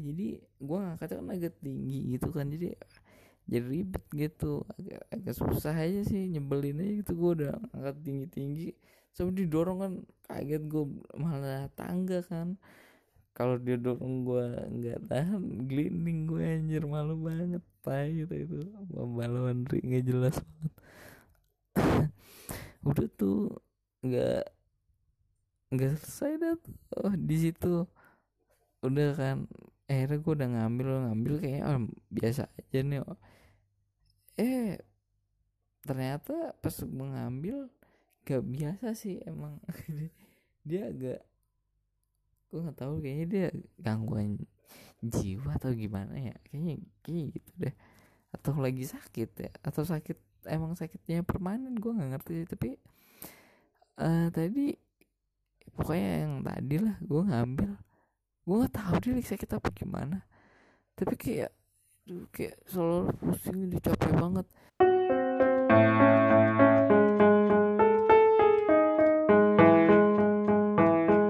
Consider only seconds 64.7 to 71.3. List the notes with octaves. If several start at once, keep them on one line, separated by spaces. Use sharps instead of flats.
F#4
C4
C4
A2
C#4
A2
C#4
G#3
G#3
G#3
A4
A4
G#4
D#4
D#4
G#3
E3
G#3
G#3
G#3
E3
G#3